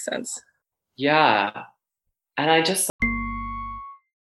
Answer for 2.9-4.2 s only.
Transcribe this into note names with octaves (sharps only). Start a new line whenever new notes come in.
G1 A#3 C#6 C7